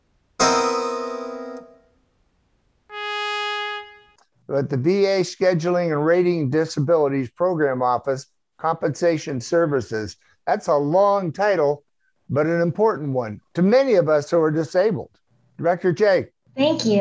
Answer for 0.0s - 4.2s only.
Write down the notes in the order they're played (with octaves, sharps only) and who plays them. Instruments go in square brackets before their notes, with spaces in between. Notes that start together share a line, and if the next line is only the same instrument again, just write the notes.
[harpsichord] B3 C4 E4 A#4 C5 D#5
[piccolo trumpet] G#4